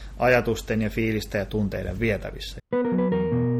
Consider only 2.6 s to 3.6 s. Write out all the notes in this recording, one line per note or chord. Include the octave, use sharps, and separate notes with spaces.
B3 B4
A#4
F#3
B4
E2 A#4
B2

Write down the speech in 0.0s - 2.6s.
ajatusten ja fiilisten ja tunteiden vietävissä.